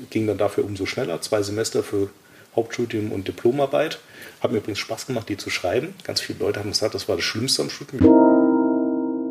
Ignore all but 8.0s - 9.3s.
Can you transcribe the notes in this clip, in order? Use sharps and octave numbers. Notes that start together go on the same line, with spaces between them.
C4 D#4 E4 A#4